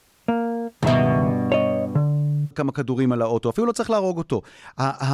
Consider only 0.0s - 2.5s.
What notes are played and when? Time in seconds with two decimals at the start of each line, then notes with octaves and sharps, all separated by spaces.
0.28 A#3
0.83 C#2 G2 B2 D#3 E5
1.52 C#5 D#5
1.95 D3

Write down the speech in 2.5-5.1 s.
כמה כדורים על האוטו, אפילו לא צריך להרוג אותו.